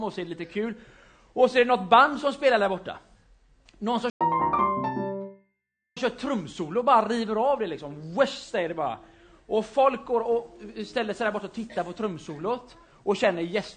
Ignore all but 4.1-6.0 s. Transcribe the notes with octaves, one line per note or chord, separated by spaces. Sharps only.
E3 A#5
C6
D2 A#5
D6
G3 C6
C3
A5
G3